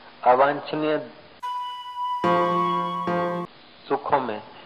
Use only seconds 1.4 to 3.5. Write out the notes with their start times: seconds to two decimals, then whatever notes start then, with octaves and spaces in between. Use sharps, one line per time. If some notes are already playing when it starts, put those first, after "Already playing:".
1.43 B5
2.24 F3 C#6
3.07 F3